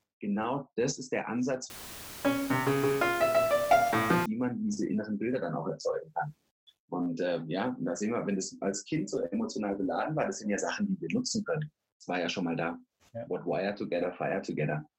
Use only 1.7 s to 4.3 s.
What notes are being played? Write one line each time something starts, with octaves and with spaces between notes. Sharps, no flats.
C#4
C3
C#3
C#3
F4
E5
E5
D5
F5
A2
F3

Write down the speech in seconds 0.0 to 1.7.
Genau das ist der Ansatz,